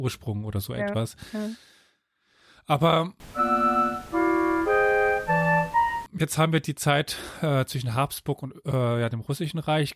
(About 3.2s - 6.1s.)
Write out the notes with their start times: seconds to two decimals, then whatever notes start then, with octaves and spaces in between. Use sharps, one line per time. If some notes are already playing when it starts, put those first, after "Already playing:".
3.36 A#3 B3 F4 D5 F#5 E6
4.13 E4 F#4 D5 F5
4.66 G#4 C5 D#5 G5
5.28 E3 D5 A5
5.74 A#5 B5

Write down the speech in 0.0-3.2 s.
Ursprung oder so ja, etwas. Ja. Aber